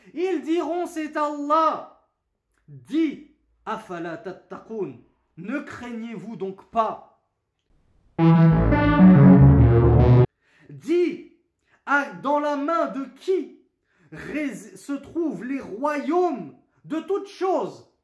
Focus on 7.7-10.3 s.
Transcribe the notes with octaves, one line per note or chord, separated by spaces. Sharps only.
E3
E3
A1
D4
F#3
C#3
D2
A#2
D2
B2